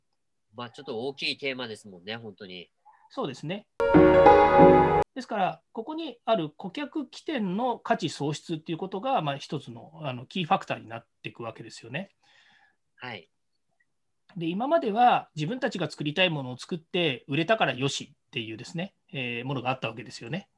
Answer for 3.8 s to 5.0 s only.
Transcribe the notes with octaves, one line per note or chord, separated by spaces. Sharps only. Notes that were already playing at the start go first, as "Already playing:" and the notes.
Already playing: A#4 C#5
D#2 D#3 F#3
C#5
G#4 B4
F2 D#3 F#3